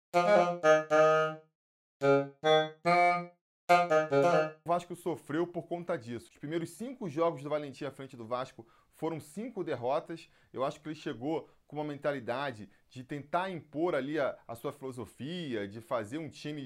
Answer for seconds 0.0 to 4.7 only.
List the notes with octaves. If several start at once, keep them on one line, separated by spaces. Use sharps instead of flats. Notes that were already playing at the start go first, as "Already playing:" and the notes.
F3
G#3
F3
D#3
D#3
C#3
D#3
F3
F3
D#3
C#3
F3
D#3